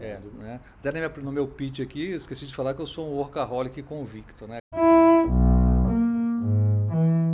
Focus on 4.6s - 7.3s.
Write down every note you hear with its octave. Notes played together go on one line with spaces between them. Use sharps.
E4
B1
A#3
G#2
E3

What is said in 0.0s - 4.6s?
É, né? Até no meu pitch aqui, esqueci de falar que eu sou um workaholic convicto, né,